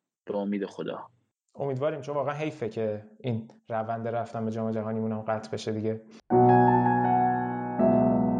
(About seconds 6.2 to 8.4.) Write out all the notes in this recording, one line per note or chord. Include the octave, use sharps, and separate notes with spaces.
B1 B2 F#3 F#5
G#5
A5
G#5
F#5
C#2 B2 F#3 E5